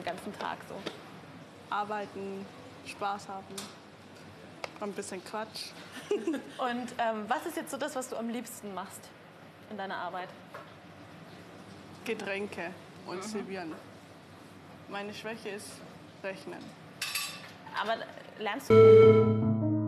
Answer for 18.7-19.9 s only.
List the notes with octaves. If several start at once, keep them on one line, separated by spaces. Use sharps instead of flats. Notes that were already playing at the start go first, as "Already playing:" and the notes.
Already playing: A2 A4
G#3
A2
A2
A2
D#4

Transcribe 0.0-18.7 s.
ganzen Tag so? Arbeiten, Spaß haben, ein bisschen Quatsch. Und ähm, was ist jetzt so das, was du am liebsten machst in deiner Arbeit? Getränke und servieren. Meine Schwäche ist Rechnen. Aber lernst